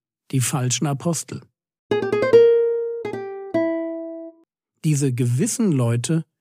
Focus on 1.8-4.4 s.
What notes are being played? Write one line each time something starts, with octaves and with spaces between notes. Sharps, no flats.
G#4
G4
G#4
C5
A#4
G#4
G4
E4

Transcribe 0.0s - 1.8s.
die falschen Apostel.